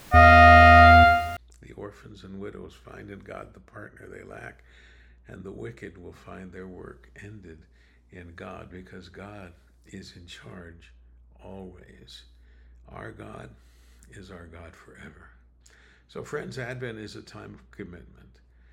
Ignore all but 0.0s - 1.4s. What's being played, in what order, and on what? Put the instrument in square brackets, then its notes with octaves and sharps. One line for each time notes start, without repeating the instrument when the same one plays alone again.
[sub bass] E2 [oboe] D#5 [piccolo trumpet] F5